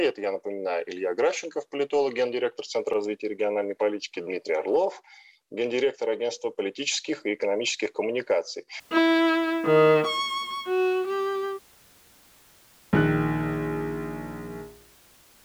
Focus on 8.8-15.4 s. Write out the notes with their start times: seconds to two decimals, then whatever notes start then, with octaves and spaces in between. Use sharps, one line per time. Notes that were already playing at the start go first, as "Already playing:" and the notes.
8.92 E4
9.65 D#3
10.07 C#6
10.67 F#4
11.07 G4
12.93 A#1 D#3 F#6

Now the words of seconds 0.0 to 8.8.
Это, я напоминаю, Илья Гращенков, политолог, гендиректор Центра развития региональной политики, Дмитрий Орлов, гендиректор агентства политических и экономических коммуникаций.